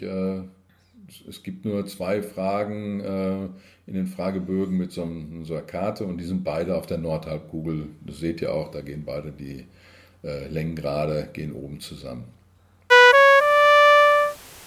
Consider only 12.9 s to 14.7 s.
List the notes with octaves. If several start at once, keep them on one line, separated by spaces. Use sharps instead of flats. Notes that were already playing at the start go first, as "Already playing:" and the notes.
Already playing: B4
C#5
D5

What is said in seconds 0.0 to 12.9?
Äh, es gibt nur zwei Fragen äh, in den Fragebögen mit so, einer Karte und die sind beide auf der Nordhalbkugel. Das seht ihr auch, da gehen beide die äh, Längengrade gehen oben zusammen.